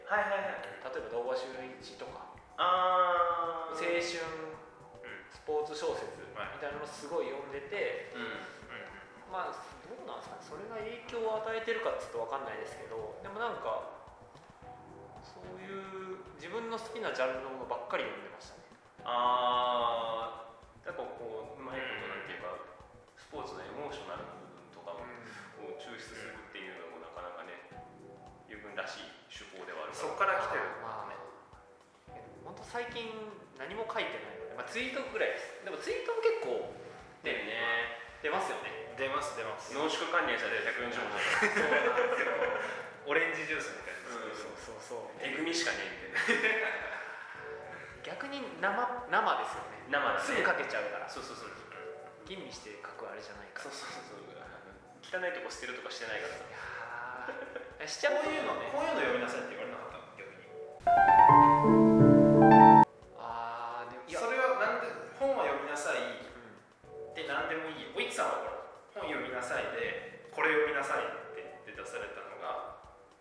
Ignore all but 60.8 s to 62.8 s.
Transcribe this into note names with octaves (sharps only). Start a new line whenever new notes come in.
F5
G5
A5
A#5
D3 C6
A3 E4
D3
A3 E4
G5
A5
A#5